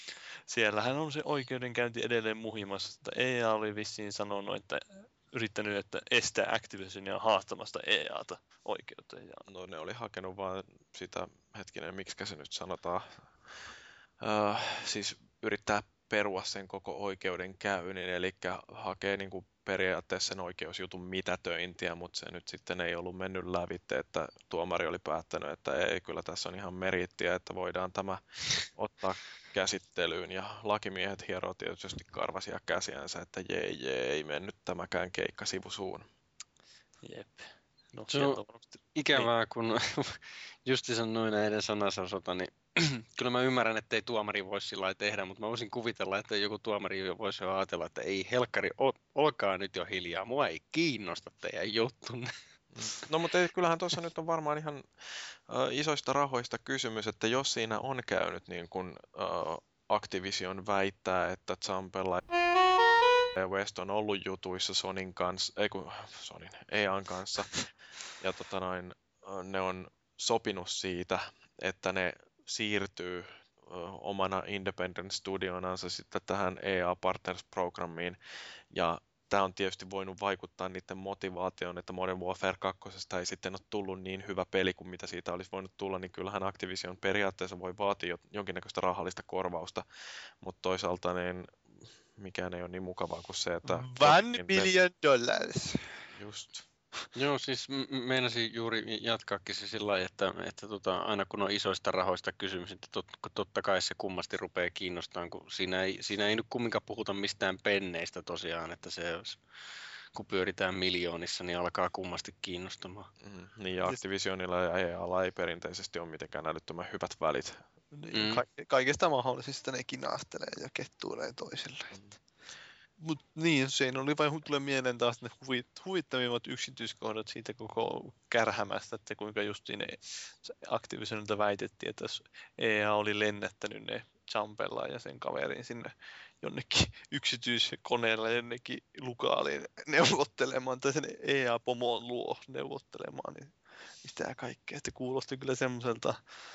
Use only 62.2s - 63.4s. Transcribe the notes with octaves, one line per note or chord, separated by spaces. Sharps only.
F4
F#4
A#4
B4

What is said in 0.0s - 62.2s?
siellähän on se oikeudenkäynti edelleen muhimassa. Että EA oli vissiin sanonut, että yrittänyt että estää Activisionia haastamasta EAta oikeuteen. Ja... No ne oli hakenut vaan sitä, hetkinen, miksi se nyt sanotaan, uh, siis yrittää perua sen koko oikeudenkäynnin, eli hakee niin kuin periaatteessa sen oikeusjutun mitätöintiä, mutta se nyt sitten ei ollut mennyt lävitte, että tuomari oli päättänyt, että ei, kyllä tässä on ihan meriittiä, että voidaan tämä ottaa käsittelyyn ja lakimiehet hieroo tietysti karvasia käsiänsä, että jee, jee, ei mennyt tämäkään keikka sivusuun. Jep. No, se on ikävää, niin. kun justi sanoin näiden sanasosota, niin kyllä mä ymmärrän, että ei tuomari voisi sillä tehdä, mutta mä voisin kuvitella, että joku tuomari voisi jo ajatella, että ei helkkari, olkaa nyt jo hiljaa, mua ei kiinnosta teidän juttunne. Mm. No mutta ei, kyllähän tuossa nyt on varmaan ihan äh, isoista rahoista kysymys, että jos siinä on käynyt niin kuin äh, Activision väittää, että Zampella